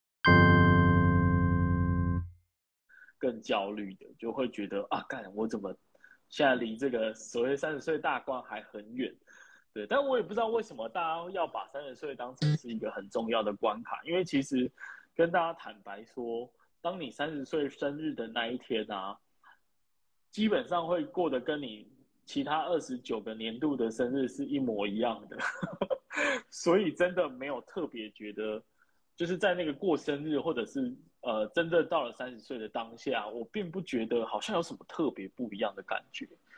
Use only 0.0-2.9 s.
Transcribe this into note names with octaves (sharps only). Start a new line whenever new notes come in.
G1 F2 C6 G6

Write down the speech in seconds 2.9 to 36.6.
更焦虑的，就会觉得啊，干我怎么现在离这个所谓三十岁大关还很远？对，但我也不知道为什么大家要把三十岁当成是一个很重要的关卡，因为其实跟大家坦白说，当你三十岁生日的那一天啊，基本上会过得跟你其他二十九个年度的生日是一模一样的，所以真的没有特别觉得，就是在那个过生日或者是呃真的到了三十岁的当下，我并不觉得好像有什么特别不一样的感觉。